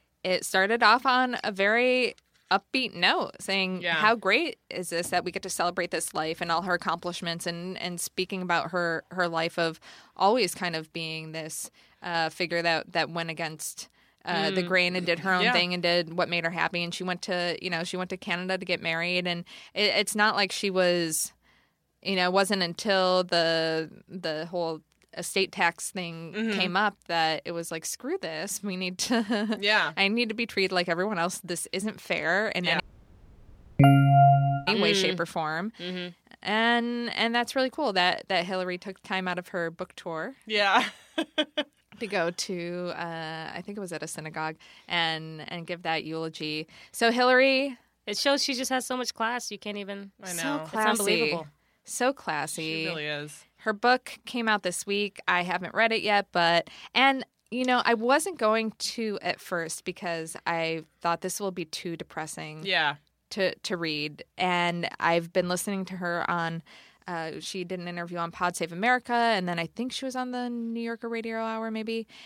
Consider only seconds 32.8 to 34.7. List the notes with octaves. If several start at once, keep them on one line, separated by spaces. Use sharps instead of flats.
C#3 F5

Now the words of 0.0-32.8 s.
it started off on a very upbeat note saying Yeah. how great is this that we get to celebrate this life and all her accomplishments and and speaking about her her life of always kind of being this uh, figure that that went against uh, the grain and did her own Mm. Yeah. thing and did what made her happy and she went to you know she went to Canada to get married and it, it's not like she was you know, it wasn't until the the whole estate tax thing Mm-hmm. came up that it was like, screw this. We need to. Yeah. I need to be treated like everyone else. This isn't fair in Yeah.